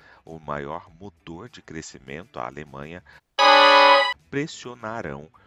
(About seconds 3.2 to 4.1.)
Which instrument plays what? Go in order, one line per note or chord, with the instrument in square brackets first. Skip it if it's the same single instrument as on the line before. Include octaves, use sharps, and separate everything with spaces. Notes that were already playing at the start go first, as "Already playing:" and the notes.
[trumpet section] C4 D4 G#4 [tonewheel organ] C#5 G#5 D#6 [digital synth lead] B5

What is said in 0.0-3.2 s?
o maior motor de crescimento, a Alemanha,